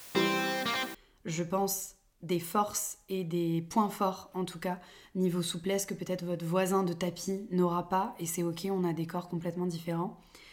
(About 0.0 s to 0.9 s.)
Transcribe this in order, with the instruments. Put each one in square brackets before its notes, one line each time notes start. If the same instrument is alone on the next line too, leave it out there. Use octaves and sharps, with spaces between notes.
[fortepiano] E3 G3 [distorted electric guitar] C4
[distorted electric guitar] A#3
C4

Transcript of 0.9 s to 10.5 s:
je pense, des forces et des points forts, en tout cas, niveau souplesse, que peut-être votre voisin de tapis n'aura pas, et c'est ok, on a des corps complètement différents.